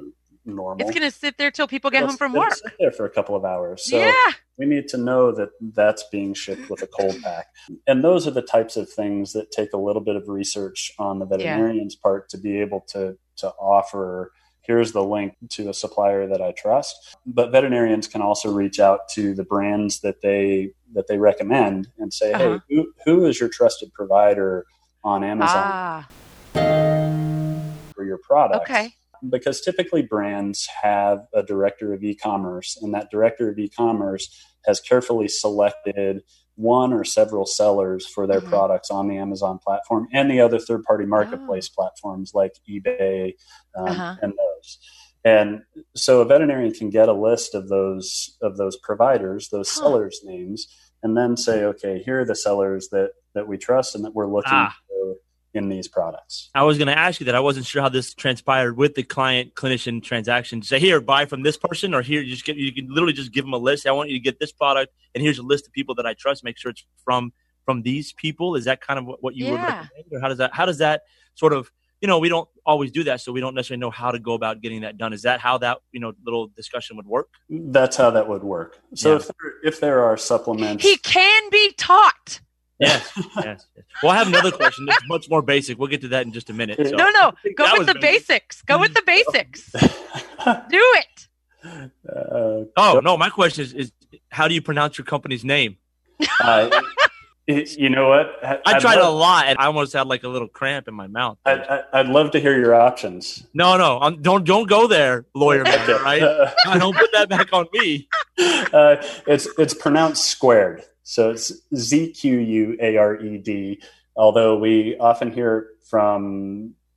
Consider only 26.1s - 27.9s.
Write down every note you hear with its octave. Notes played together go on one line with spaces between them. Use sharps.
D#3 A4 D#5 F5